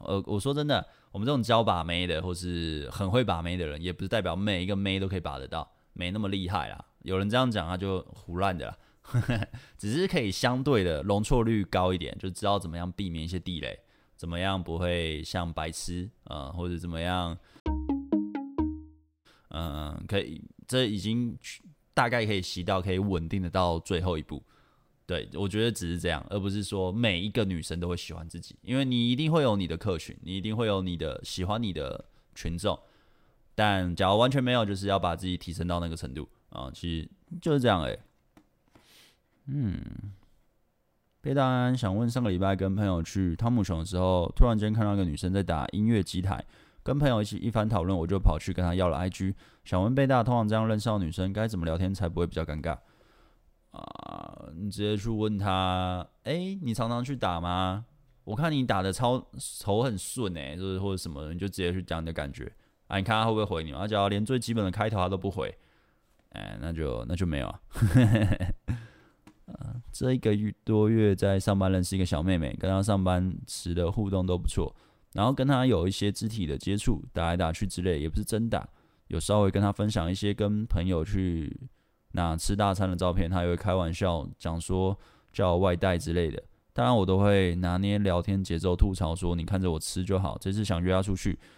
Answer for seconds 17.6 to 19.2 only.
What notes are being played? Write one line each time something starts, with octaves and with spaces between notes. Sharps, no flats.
C#2 D#4
C#4
G#3 D#4
C#4
D#2 D#4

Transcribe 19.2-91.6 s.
嗯、可以，这已经大概可以习到，可以稳定的到最后一步。对，我觉得只是这样，而不是说每一个女生都会喜欢自己，因为你一定会有你的客群，你一定会有你的喜欢你的群众。但假如完全没有，就是要把自己提升到那个程度啊，其实就是这样哎、嗯，贝大安想问，上个礼拜跟朋友去汤姆熊的时候，突然间看到一个女生在打音乐机台，跟朋友一起一番讨论，我就跑去跟他要了 IG，想问贝大，通常这样认识到女生该怎么聊天才不会比较尴尬？啊，你直接去问他，哎、你常常去打吗？我看你打的超头很顺哎，就是或者什么，你就直接去讲你的感觉啊，你看他会不会回你？他只要连最基本的开头他都不回，哎，那就那就没有啊。啊，这一个月多月在上班认识一个小妹妹，跟她上班时的互动都不错，然后跟他有一些肢体的接触，打来打去之类，也不是真打，有稍微跟他分享一些跟朋友去那吃大餐的照片，他也会开玩笑讲说叫外带之类的。当然，我都会拿捏聊天节奏，吐槽说：“你看着我吃就好。”这次想约他出去，